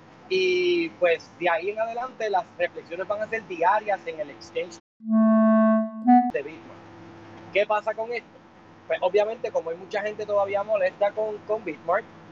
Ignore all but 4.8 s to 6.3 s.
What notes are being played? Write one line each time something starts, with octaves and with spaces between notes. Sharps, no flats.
A3
B3